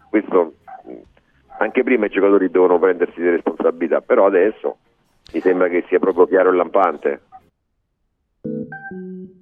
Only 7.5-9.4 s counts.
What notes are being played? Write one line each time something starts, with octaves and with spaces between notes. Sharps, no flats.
D#3 A3 B3
G5
F#3